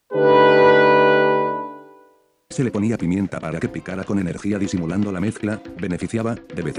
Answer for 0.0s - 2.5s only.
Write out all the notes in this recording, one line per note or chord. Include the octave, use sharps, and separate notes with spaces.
D3 A3 D4 D#4 G4 B4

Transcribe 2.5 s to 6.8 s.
se le ponía pimienta para que picara con energía disimulando la mezcla, beneficiaba, de vez